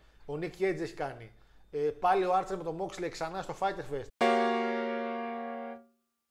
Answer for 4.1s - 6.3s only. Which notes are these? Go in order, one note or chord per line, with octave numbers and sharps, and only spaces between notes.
A#3 F#4 G4 C#5 F5